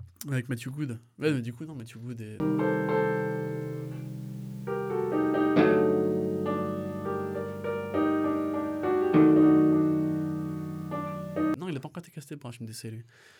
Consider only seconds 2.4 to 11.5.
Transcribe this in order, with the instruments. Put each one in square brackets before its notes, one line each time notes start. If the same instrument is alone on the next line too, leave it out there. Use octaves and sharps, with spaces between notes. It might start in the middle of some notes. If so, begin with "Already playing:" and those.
Already playing: [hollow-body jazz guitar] C2 C3 D#3 G3 [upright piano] G4 A#4
[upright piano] A4 C5
A4 C5
G4 A#4
F#4 A4
D#4 G4
D#4 G4
[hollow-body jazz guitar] G2 D3 F#3 A3 [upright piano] D#4
[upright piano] D4
G4 A#4
A#4 D5
A#4 D5
D#4 G4
D4
D4
D4 F#4
G4
[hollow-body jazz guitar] F#2 D#3 A3 [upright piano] D4 F#4
[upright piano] D#4
D4 F#4
D4
D4
D#4